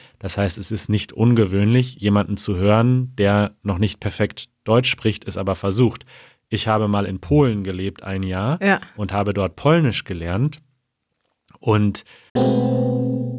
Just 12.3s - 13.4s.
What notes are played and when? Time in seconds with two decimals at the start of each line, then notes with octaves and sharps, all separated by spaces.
12.35 B2 G#3 A3 B3 C4